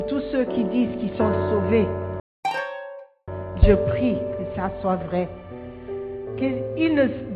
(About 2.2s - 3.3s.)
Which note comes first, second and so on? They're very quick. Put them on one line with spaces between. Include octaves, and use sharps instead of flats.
G5 A5 A#5 C5 C#5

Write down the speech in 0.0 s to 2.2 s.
tous ceux qui disent qu'ils sont sauvés,